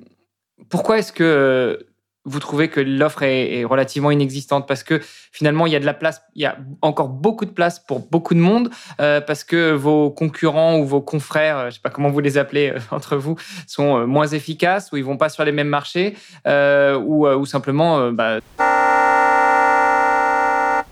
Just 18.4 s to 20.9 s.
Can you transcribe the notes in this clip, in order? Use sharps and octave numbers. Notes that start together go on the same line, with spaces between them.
C4 D4 A#4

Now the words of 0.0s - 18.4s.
pourquoi est-ce que vous trouvez que l'offre est, relativement inexistante parce que finalement il y a de la place, il y a encore beaucoup de place pour beaucoup de monde euh, parce que vos concurrents ou vos confrères, euh, je sais pas comment vous les appelez euh, entre vous, sont moins efficaces ou ils vont pas sur les mêmes marchés ou, simplement bah,